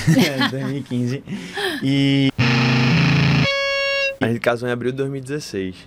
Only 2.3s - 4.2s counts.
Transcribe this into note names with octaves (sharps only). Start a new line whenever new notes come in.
C3 A#3
E2 C#3
C#5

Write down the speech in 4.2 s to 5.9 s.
A gente casou em abril de 2016.